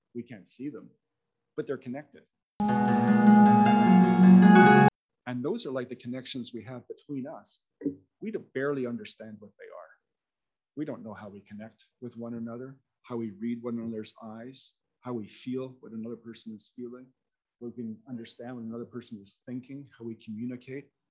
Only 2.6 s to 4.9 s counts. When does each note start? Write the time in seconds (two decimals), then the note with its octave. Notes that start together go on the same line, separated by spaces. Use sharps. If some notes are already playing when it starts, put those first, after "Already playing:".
Already playing: G#3
2.68 B2
2.88 A#2
3.07 G#3
3.26 G#3
3.46 A#2
3.65 A#2 F5
3.85 F#3
4.03 F#3
4.23 A#2
4.42 G#3 G#4
4.55 F#4
4.61 C#3 G#4